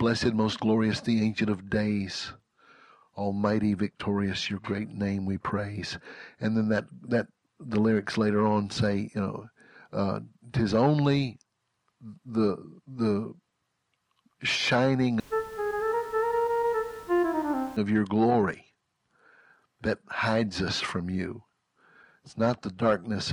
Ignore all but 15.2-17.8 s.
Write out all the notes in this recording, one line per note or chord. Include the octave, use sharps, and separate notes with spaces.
A4
G#4
G#4
A4
A#4
A4
A#4
A#4
A#4
A#4
A4
F4
E4
D#4
D4
C4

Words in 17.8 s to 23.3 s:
of your glory that hides us from you. It's not the darkness